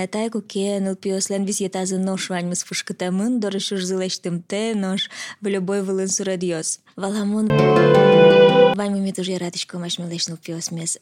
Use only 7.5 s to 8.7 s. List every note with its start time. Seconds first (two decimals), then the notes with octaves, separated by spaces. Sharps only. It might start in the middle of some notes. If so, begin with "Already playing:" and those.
Already playing: D3 A3 C5
7.59 F#3
7.76 F4 B4
7.94 G3
8.12 E3
8.30 G4
8.49 C4